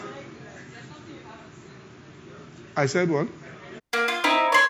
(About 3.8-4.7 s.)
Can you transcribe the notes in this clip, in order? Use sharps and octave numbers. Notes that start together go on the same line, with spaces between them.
A#3
F4
C4 D#4 E4
C#5 C6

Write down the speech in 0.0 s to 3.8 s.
I said what?